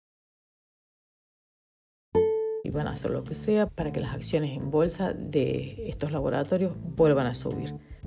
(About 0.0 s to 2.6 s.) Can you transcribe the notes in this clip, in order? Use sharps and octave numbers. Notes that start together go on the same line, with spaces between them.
A4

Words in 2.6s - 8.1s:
y van a hacer lo que sea para que las acciones en bolsa de estos laboratorios vuelvan a subir